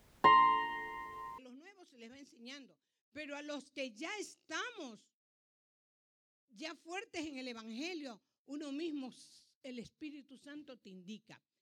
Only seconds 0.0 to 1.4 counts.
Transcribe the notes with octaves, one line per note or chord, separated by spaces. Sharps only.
A#5 C6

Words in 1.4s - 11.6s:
los nuevos se les va enseñando, pero a los que ya estamos ya fuertes en el Evangelio, uno mismo el Espíritu Santo te indica.